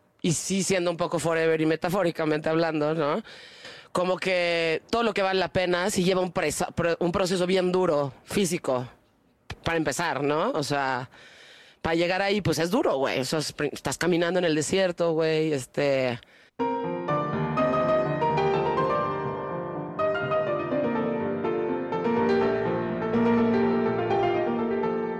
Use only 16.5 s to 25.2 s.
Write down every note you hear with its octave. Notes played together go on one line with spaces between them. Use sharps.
C4 A#4 A#5
F3
D3 D5 D6
D#2
C4 D#5 D#6
D#5 D#6
F3
D#5 D#6
D3
A#4 A#5
D#2
G4 G5
F3 A4 A5
A#4 A#5
D3 C5 C6
D5 D6
G2
G1
F3
D3
G2 D#5 D#6
F5 F6
G1
D#5 D#6
F4 D5 D6
D#4 D#5
C4 D4 D5
A#3 A#4
F3 A4
G2
F4 A4
C4
F3 A4
A#3 A#4
G2 A#3 A#4
G4
A#1 A4
F3
A#2
A4
A#1 A#3 A#4
A#3 A#4
A#1 A4
G4
F3
A4
A#2 A4
F4 F5
A#1 G4 G5
F4 F5
D#4 F4 D#5
A#3 A#4
A#3 A4
G4
F3 A4